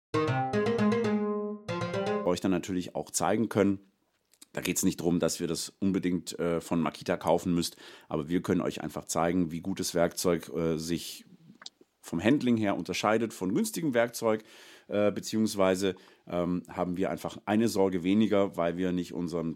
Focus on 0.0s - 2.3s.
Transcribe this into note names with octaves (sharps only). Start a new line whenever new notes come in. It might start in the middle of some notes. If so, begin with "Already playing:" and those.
D#3
C3
G#3
A#3
G#3
A#3
G#3
F3
F3
G3
G#3